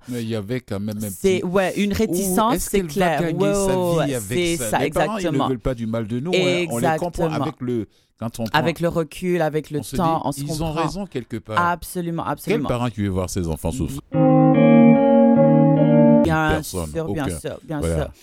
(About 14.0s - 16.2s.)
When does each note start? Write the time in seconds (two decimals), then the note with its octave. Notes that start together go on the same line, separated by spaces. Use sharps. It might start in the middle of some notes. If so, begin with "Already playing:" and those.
14.14 D#3 C4
14.54 A#3 C#4
14.95 A#3
15.36 D#3 C#4
15.77 A#3 D4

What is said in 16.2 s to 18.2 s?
Bien Personne. Sûr, bien sûr, bien sûr.